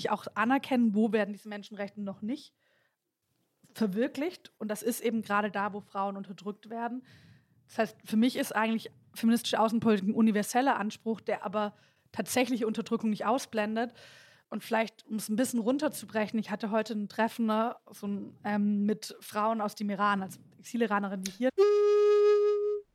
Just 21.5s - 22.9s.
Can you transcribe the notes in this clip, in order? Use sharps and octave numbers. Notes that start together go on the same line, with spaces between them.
G4
G#4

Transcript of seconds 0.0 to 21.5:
ich auch anerkennen, wo werden diese Menschenrechte noch nicht verwirklicht. Und das ist eben gerade da, wo Frauen unterdrückt werden. Das heißt, für mich ist eigentlich feministische Außenpolitik ein universeller Anspruch, der aber tatsächliche Unterdrückung nicht ausblendet. Und vielleicht, um es ein bisschen runterzubrechen, ich hatte heute ein Treffen ne, so ein, ähm, mit Frauen aus dem Iran, also Exiliranerinnen, die hier